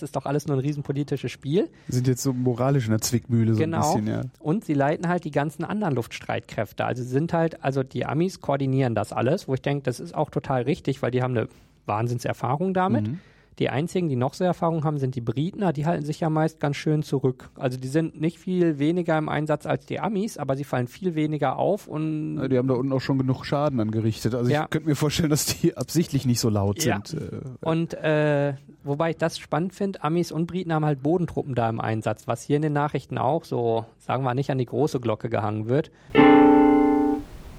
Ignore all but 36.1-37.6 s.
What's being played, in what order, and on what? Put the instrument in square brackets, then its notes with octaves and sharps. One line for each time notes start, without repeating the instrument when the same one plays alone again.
[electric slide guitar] C4 D4 G#4 A4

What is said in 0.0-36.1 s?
ist doch alles nur ein riesenpolitisches Spiel. Sind jetzt so moralisch in der Zwickmühle so genau. ein bisschen, ja. Und sie leiten halt die ganzen anderen Luftstreitkräfte. Also sie sind halt, also die Amis koordinieren das alles, wo ich denke, das ist auch total richtig, weil die haben eine Wahnsinnserfahrung damit. Mhm. Die einzigen, die noch so Erfahrung haben, sind die Briten, die halten sich ja meist ganz schön zurück. Also die sind nicht viel weniger im Einsatz als die Amis, aber sie fallen viel weniger auf und Ja, Die haben da unten auch schon genug Schaden angerichtet. Also Ja. ich könnte mir vorstellen, dass die absichtlich nicht so laut Ja. sind. Äh, Und äh, wobei ich das spannend finde, Amis und Briten haben halt Bodentruppen da im Einsatz, was hier in den Nachrichten auch so, sagen wir nicht an die große Glocke gehangen wird.